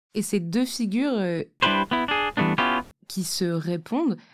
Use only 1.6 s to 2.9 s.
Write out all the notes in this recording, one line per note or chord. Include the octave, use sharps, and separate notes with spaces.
G3 D4 E4 G4 B4 C5
B3 E4
D4 G#4
E3 G3 A3 B3 D4
B3 C#4 E4 F4 G4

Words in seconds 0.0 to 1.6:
Et ces deux figures euh,